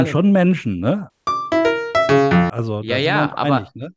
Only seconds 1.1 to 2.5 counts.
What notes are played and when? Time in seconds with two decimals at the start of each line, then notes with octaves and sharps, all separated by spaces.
1.27 D6
1.52 E4
1.65 A#4
1.95 E5
2.09 C#3
2.31 F2